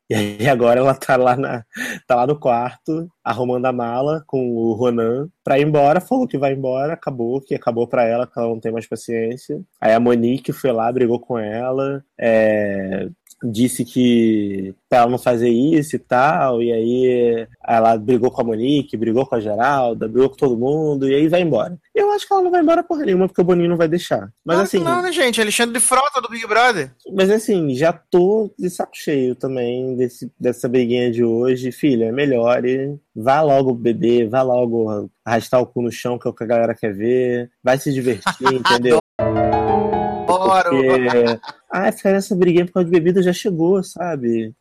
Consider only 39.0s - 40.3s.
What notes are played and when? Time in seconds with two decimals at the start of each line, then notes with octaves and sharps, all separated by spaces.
39.19 A2 D5 E5
39.36 D#5 F5
39.44 A3
39.52 F#5 G#5
39.68 G#3 G5 A5
39.92 F3 F#5 G#5